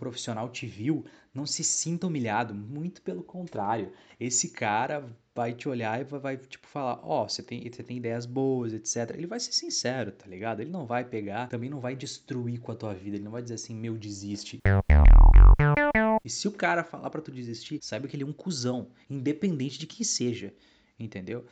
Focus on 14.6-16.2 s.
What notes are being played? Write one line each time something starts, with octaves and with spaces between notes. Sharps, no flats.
G2
D2
D#1
F#1
D3
D4
A3